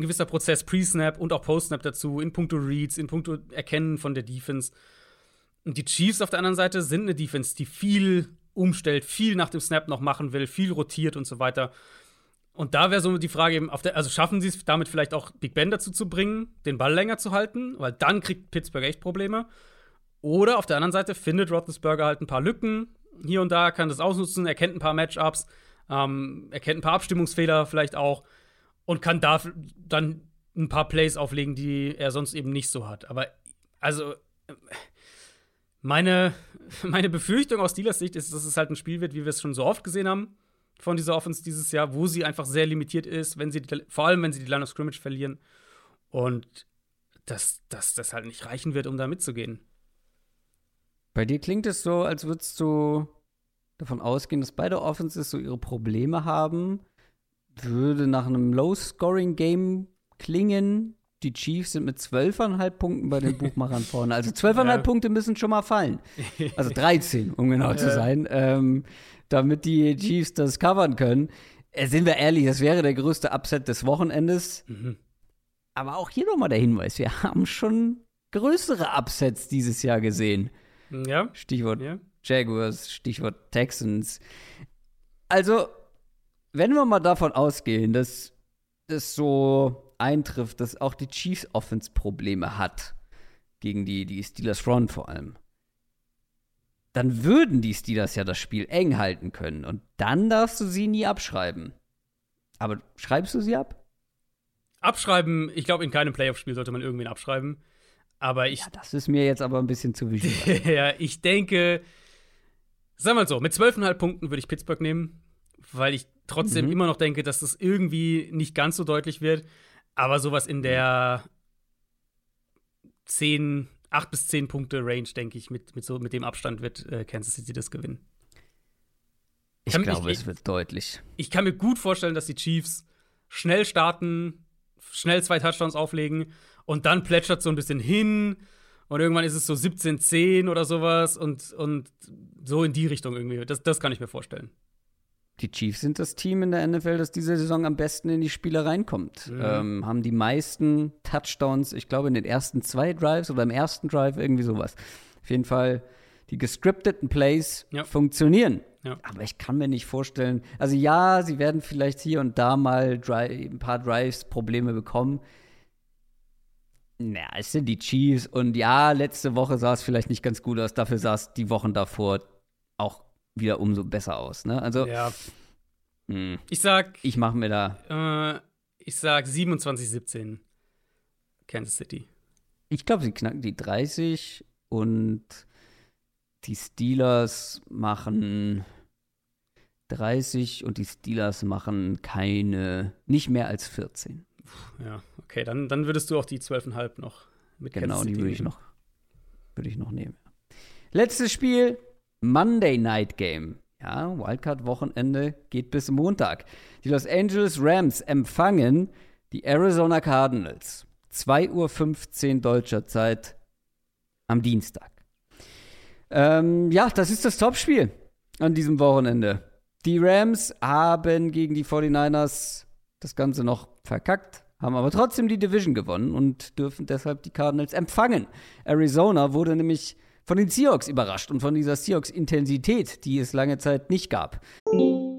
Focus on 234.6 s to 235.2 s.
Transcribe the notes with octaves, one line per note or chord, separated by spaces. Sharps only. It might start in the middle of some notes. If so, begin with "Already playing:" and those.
A4
F#3
C4